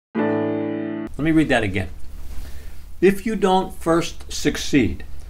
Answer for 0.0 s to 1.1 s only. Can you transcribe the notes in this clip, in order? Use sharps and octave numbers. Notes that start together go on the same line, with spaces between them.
A2 E3 A3 D4